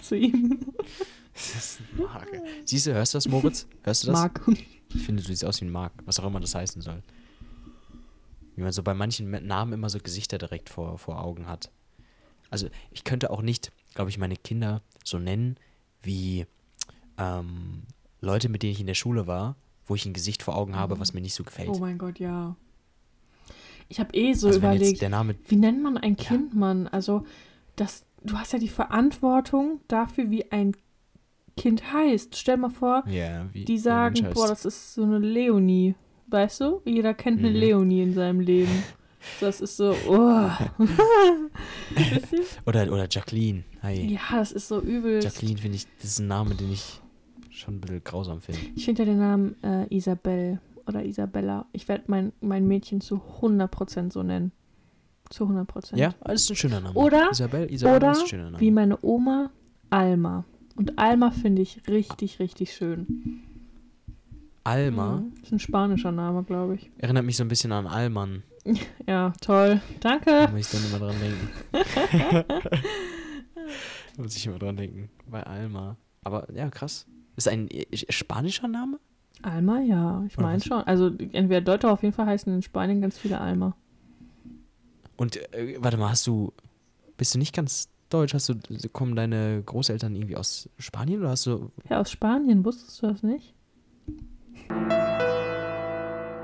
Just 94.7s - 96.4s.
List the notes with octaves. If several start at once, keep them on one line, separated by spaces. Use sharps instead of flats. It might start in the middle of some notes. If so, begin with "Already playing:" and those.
Already playing: A1 A2 F3
E5
B4